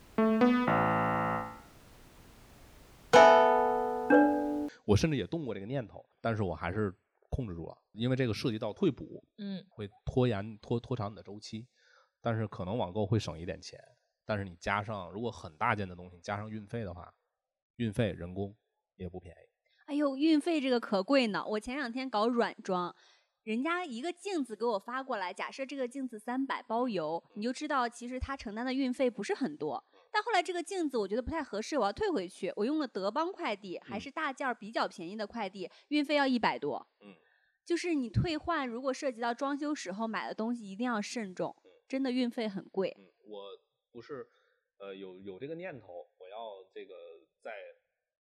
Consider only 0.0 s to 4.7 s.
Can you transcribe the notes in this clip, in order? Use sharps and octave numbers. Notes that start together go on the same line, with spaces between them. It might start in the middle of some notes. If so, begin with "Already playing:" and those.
A3
B3
A1
B3 A4 E5 G#5 E6
D4 B4 D5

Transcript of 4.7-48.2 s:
我甚至也动过这个念头，但是我还是控制住了，因为这个涉及到退补，嗯会拖延拖拖长你的周期，但是可能网购会省一点钱，但是你加上如果很大件的东西加上运费的话，运费人工也不便宜。哎呦，运费这个可贵呢！我前两天搞软装，人家一个镜子给我发过来，假设这个镜子三百包邮，你就知道其实他承担的运费不是很多。但后来这个镜子我觉得不太合适，我要退回去。我用了德邦快递，还是大件儿比较便宜的快递，运费要一百多。嗯，就是你退换，如果涉及到装修时候买的东西，一定要慎重，真的运费很贵。嗯，我不是呃有有这个念头，我要这个在